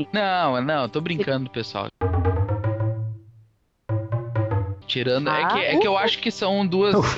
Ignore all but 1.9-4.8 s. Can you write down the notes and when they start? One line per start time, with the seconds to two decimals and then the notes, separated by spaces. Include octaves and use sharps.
2.01 F#2
2.13 F2
2.25 F#2
2.36 G2
2.49 G#2
2.64 A2
2.80 A2
3.89 A2
4.12 A#2
4.36 A2
4.51 G2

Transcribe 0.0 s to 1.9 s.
Não, não, tô brincando, pessoal.